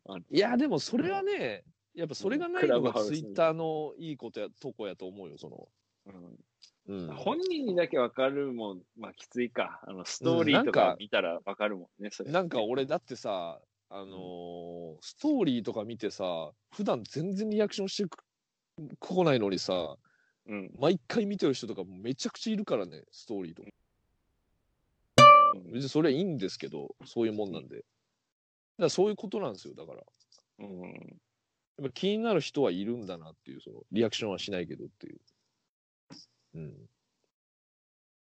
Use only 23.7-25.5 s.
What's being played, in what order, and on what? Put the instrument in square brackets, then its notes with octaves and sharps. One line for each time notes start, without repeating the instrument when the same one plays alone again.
[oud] D5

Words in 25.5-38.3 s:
うん別にそれはいいんですけど、そういうもんなんで。だそういうことなんですよ、だから。うん。やっぱ気になる人はいるんだなっていう、その、リアクションはしないけどっていう。うん。